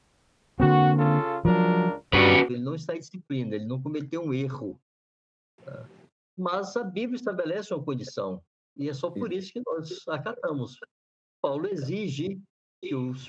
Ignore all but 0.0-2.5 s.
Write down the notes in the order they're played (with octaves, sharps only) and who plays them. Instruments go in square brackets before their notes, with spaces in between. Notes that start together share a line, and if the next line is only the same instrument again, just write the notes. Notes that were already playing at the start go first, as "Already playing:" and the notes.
[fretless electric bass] D3 A#3 C4 [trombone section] F#4
[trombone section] C#3 F4 A4
[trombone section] C#2 D4 A#4 [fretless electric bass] F3 F#3
[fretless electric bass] G2 [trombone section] F#3 G3 [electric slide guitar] C#4 F#4 B4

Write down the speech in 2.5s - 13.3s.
ele não está em disciplina, ele não cometeu um erro. Tá? Mas a Bíblia estabelece uma condição, e é só por isso que nós acatamos. Paulo exige que os